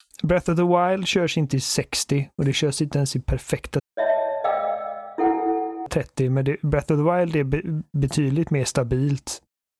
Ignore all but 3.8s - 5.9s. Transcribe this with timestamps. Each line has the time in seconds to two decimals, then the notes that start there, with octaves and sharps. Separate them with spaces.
3.97 C#5 D#5 E5 A5
4.44 D5 D#5 F5 G5 D6 E6
5.18 E4 A4 F#5 G#5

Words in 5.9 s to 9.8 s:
30, men det, Breath of the Wild är be, betydligt mer stabilt